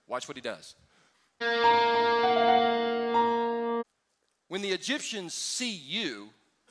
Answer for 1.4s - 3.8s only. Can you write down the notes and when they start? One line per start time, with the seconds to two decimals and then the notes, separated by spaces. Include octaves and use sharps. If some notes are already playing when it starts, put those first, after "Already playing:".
Already playing: A#3
1.64 A#5
1.94 A#5
2.23 F#5
2.36 F5
2.48 F#5
3.14 A#5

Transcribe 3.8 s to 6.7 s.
When the Egyptians see you,